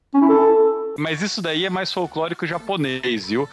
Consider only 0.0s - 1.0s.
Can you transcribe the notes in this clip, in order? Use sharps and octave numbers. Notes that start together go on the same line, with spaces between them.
C#4
E4
A4